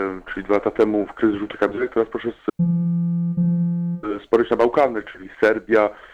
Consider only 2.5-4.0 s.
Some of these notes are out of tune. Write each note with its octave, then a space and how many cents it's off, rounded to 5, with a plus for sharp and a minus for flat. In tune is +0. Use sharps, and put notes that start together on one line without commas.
F3 -35
F3 -25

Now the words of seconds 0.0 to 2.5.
czyli dwa lata temu w kryzys żółtych kamizelek, teraz proszę